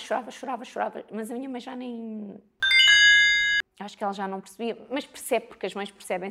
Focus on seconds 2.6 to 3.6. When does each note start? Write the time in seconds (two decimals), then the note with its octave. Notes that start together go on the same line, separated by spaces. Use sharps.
2.63 G6
2.71 C7
2.79 F#7
2.88 G#6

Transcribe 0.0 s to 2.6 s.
chorava, chorava, chorava, mas a minha mãe já nem